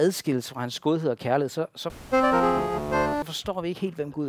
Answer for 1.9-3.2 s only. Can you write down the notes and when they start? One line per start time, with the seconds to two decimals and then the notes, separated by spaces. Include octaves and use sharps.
2.12 C4 C5
2.23 D5
2.32 F3 A#4
2.42 G#4
2.53 D2
2.72 D2
2.92 D4 C5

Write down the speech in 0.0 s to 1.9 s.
adskilles fra hans godhed og kærlighed, så, så